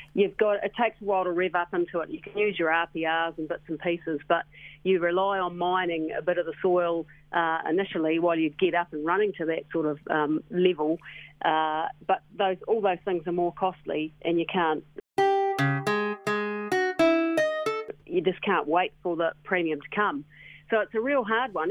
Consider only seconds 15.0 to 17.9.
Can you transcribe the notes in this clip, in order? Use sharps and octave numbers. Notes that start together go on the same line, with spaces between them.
G4
C#3
G#3
G#3
F#4
E4
D#5
A4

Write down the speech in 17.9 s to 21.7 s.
you just can't wait for the premium to come. So it's a real hard one.